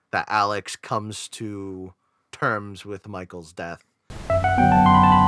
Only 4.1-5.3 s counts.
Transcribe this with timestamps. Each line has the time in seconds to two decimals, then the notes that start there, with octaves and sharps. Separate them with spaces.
4.30 F#2 E5
4.44 F#5
4.58 D3 F#3 B3 G5
4.72 A5
4.85 F#2 C6
4.95 B5
5.03 A5
5.12 B5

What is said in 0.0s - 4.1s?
that Alex comes to terms with Michael's death